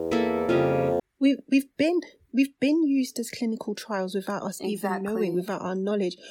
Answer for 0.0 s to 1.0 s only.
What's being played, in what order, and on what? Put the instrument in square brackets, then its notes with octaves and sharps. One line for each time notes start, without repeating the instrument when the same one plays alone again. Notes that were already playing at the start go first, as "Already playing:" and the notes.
Already playing: [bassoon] E2
[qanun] A#3 E4 A4
[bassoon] F2 [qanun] C#3 G3 C#4 F4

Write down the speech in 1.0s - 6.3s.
We've we've been we've been used as clinical trials without us even knowing, without our knowledge.